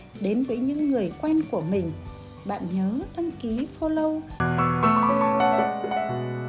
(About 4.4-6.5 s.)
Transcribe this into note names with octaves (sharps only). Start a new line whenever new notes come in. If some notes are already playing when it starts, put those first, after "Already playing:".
Already playing: E2 B2 D6 F#6 G#6
B3 C#6 E6
A3 C#6 E6
C#6
B5 D6
C#4
A5 C#6
C#4
F#5 A5
E5
G#3 D5 F#5
G#3
F#5
E5
B2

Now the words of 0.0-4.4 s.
đến với những người quen của mình. Bạn nhớ đăng ký follow